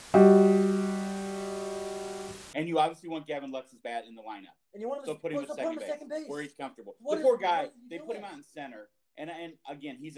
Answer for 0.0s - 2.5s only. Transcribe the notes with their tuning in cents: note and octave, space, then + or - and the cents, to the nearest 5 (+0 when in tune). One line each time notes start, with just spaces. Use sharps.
G3 -5 F#4 +0 D#5 +15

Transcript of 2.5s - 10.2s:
And you obviously want Gavin Lux's bat in the lineup. And you want him So to put him so at him second, second base. where he's comfortable. What the is- poor guy, they put him out in center, and and again, he's